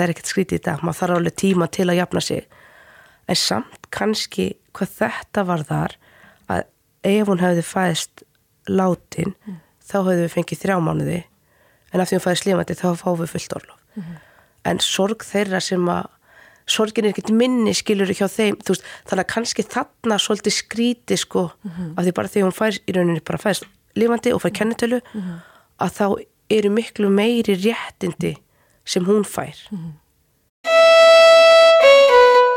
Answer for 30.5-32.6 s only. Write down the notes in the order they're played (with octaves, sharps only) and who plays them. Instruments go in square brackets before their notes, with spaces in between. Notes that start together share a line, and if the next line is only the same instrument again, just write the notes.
[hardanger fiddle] E5
C#5
B4